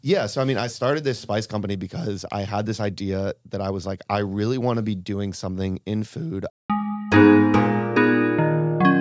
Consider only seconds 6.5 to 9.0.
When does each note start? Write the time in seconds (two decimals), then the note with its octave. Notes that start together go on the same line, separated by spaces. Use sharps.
6.70 G#3
7.12 G#2 B3 D#4 G#4
7.54 A#2 G#3
7.96 B3 D#4 G#4
8.38 D#3
8.80 F#3 C#4